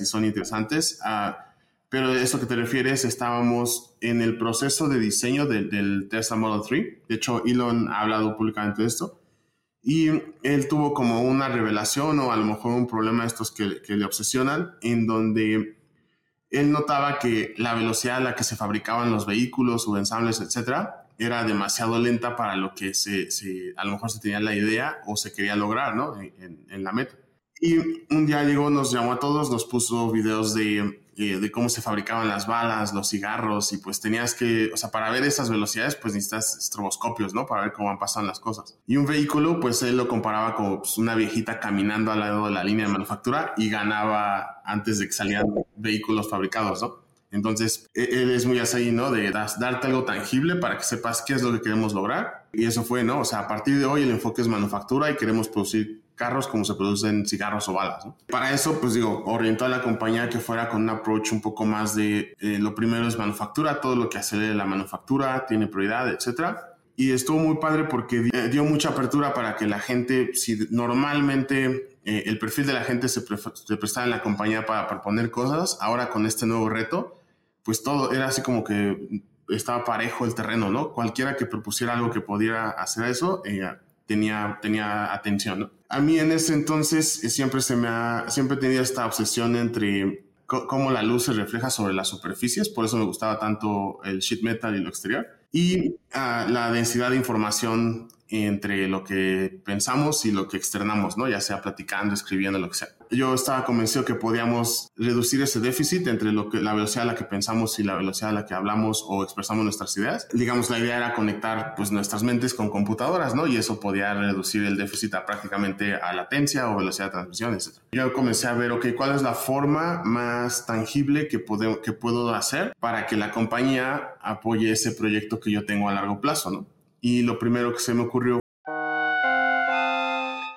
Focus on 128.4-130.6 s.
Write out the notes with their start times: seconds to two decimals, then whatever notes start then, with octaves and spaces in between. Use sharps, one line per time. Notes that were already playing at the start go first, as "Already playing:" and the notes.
128.67 D#3 F#5
129.24 C4 F5
129.68 C4 A5 D#6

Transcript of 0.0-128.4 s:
son interesantes. a pero de eso que te refieres, estábamos en el proceso de diseño del Tesla Model 3. De hecho, Elon ha hablado públicamente de esto. Y él tuvo como una revelación o a lo mejor un problema de estos que, que le obsesionan, en donde él notaba que la velocidad a la que se fabricaban los vehículos o ensambles, etcétera, era demasiado lenta para lo que se, se, a lo mejor se tenía la idea o se quería lograr ¿no? en, en la meta. Y un día llegó, nos llamó a todos, nos puso videos de de cómo se fabricaban las balas, los cigarros, y pues tenías que, o sea, para ver esas velocidades, pues necesitas estroboscopios, ¿no? Para ver cómo van pasando las cosas. Y un vehículo, pues él lo comparaba como pues, una viejita caminando al lado de la línea de manufactura y ganaba antes de que salieran vehículos fabricados, ¿no? Entonces, e, él es muy así, ¿no? De darte algo tangible para que sepas qué es lo que queremos lograr. Y eso fue, ¿no? O sea, a partir de hoy el enfoque es manufactura y queremos producir carros como se producen cigarros o balas. Para eso, pues digo, orientó a la compañía que fuera con un approach un poco más de eh, lo primero es manufactura, todo lo que hace la manufactura tiene prioridad, etcétera. Y estuvo muy padre porque dio mucha apertura para que la gente, si normalmente eh, el perfil de la gente se, se prestaba en la compañía para proponer cosas, ahora con este nuevo reto, pues todo era así como que estaba parejo el terreno, ¿no? Cualquiera que propusiera algo que pudiera hacer eso, eh, tenía, tenía atención. A mí en ese entonces eh, siempre se me siempre tenido esta obsesión entre cómo la luz se refleja sobre las superficies, por eso me gustaba tanto el sheet metal y lo exterior, y uh, la densidad de información entre lo que pensamos y lo que externamos, ¿no? Ya sea platicando, escribiendo, lo que sea. Yo estaba convencido que podíamos reducir ese déficit entre lo que, la velocidad a la que pensamos y la velocidad a la que hablamos o expresamos nuestras ideas. Digamos, la idea era conectar pues nuestras mentes con computadoras, ¿no? Y eso podía reducir el déficit a prácticamente a latencia o velocidad de transmisión, etc. Yo comencé a ver, ok, ¿cuál es la forma más tangible que, puedo, que puedo hacer para que la compañía apoye ese proyecto que yo tengo a largo plazo, ¿no? Y lo primero que se me ocurrió